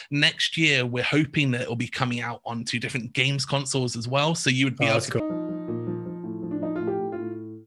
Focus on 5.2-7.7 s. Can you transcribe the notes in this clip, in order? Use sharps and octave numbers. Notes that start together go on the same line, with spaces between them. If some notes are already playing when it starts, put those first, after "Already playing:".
Already playing: D#4
F3
F3
A#2
F3
F3
A2
F3
D4
F3 D#4
A2 F4
G4
A2
F4
A2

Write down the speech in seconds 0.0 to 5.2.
Next year, we're hoping that it'll be coming out onto different games consoles as well. So you would be oh, able to cool.